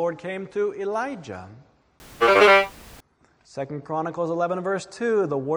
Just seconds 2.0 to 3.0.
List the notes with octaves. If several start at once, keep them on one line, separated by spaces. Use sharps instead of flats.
A#2
G3
G2
G#3
G3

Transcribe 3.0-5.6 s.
2 Chronicles 11, verse 2, the word